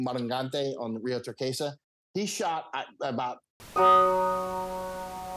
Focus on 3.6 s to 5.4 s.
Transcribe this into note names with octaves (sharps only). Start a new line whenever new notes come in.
F#3 F#4 D#6